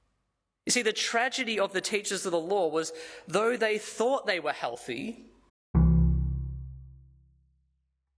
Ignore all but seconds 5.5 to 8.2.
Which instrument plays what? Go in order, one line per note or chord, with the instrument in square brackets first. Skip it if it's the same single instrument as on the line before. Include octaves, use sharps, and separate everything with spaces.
[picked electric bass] C2 E3